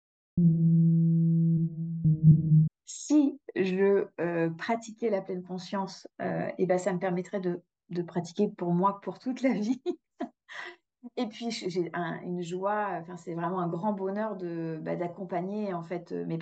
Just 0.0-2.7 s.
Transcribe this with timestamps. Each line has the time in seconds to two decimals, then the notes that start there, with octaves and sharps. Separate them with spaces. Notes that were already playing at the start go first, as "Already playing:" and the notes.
0.37 F3
0.44 E3
2.05 D#3
2.27 E3
2.31 D#3